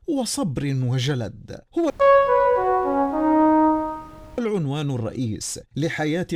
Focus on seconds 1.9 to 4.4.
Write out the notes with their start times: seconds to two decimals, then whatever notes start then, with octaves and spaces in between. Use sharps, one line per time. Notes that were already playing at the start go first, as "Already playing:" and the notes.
2.00 C#5
2.28 B4
2.57 F#4
2.84 C#4
3.13 D#4